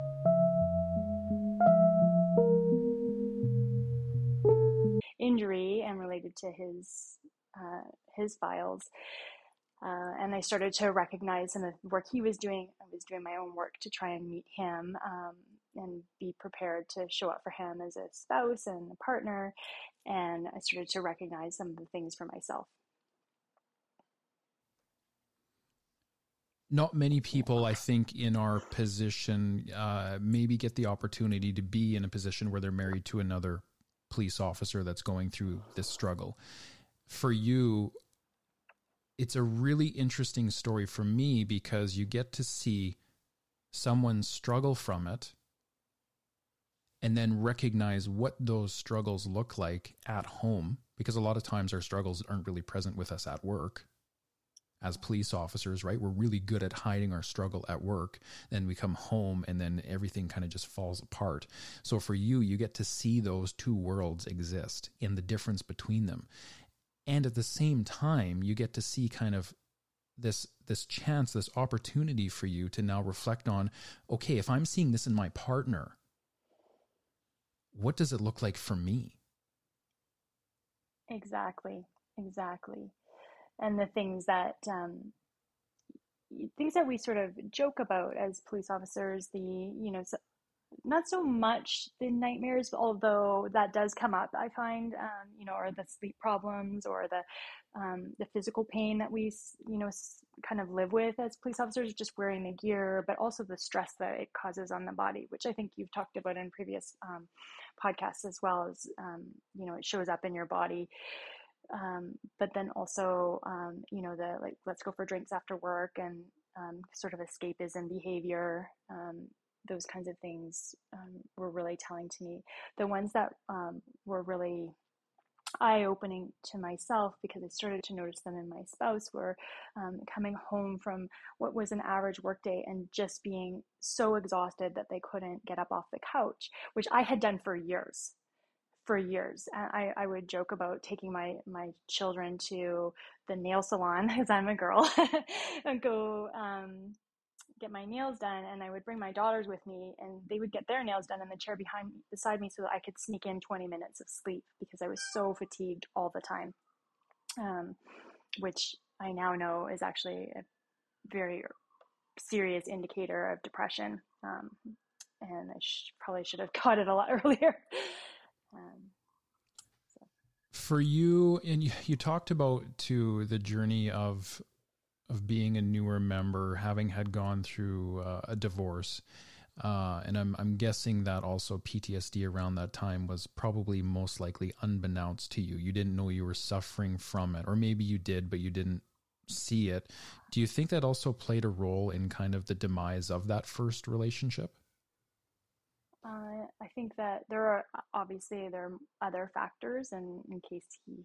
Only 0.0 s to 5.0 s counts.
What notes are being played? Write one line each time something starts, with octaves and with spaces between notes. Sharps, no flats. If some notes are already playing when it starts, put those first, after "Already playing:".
Already playing: C#3 D#5
F3 E5
F2
G#3
G#3
F5
F3 E5
F3
G#3 A#4
B3
G#3
B2
E2
B2
G#4
B2 A4
G#3